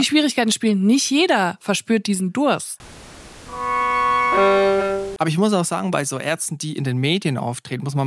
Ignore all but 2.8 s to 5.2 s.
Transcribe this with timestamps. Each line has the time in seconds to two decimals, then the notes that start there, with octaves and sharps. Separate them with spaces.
3.49 B3 C#6
4.33 G3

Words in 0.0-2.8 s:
die Schwierigkeit ins Spiel. Nicht jeder verspürt diesen Durst.